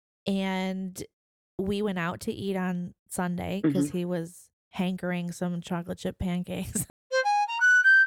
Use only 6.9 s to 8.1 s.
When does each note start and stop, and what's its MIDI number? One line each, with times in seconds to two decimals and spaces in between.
7.11 7.22 72
7.24 7.46 80
7.47 7.60 82
7.60 7.80 90
7.84 8.02 91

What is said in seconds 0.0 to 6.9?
and we went out to eat on Sunday because he was hankering some chocolate chip pancakes.